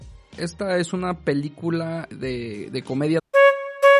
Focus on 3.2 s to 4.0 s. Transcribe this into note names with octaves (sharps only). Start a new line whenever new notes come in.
C#5
C#5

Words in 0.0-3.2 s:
Esta es una película de, de comedia